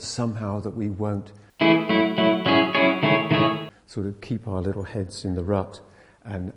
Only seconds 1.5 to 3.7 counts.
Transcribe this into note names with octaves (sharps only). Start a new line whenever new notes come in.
E3 A3 E4 G#4
F#3 A3 E4
F#3 A3 E4
F#3 C#4 E4 G#4 C#5
F#3 C#4 E4 G#4 C#5
D#3 A3 E4 G#4 C#5
D#3 A3 E4 G#4 C#5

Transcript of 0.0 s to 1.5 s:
somehow that we won't